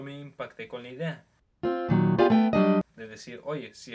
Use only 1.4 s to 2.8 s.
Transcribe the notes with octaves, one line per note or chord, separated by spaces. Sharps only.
C4 F4
A#2 D#3 F#3
B3 F4 G4 G#4 D5 F5
A3 B3 G5
F#3 G3 D4 D#5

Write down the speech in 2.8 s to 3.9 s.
de decir, oye, si